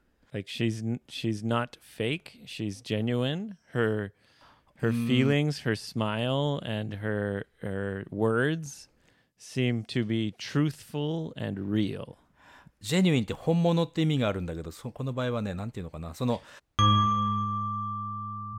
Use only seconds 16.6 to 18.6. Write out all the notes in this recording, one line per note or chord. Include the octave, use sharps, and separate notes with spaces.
G#2 D6